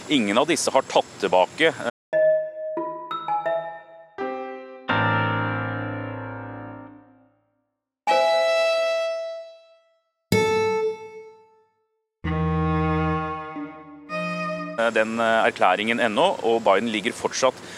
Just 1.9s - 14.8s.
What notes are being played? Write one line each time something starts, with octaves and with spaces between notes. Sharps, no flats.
D#5
F4
E6
G#5
E5
C4 G4
A1 C4 D4 A#4
C5 E5 G#5
A4
E2 D#3 E3 D#4
D4
F3 D#5